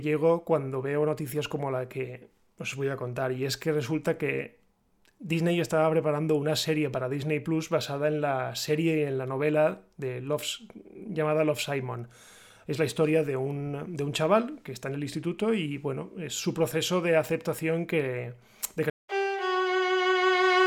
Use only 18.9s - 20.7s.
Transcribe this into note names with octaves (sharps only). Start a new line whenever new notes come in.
G4
F#4